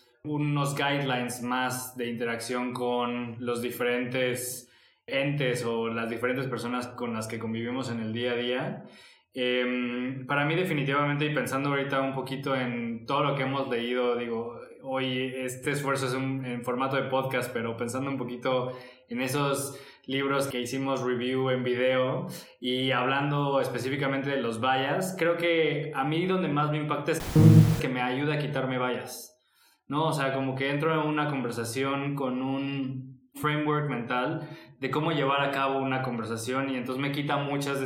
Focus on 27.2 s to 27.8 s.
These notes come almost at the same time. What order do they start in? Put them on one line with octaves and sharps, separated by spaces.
D#3 A2 E3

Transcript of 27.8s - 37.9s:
que me ayuda a quitarme vallas, ¿no? O sea, como que entro en una conversación con un framework mental de cómo llevar a cabo una conversación y entonces me quita muchas de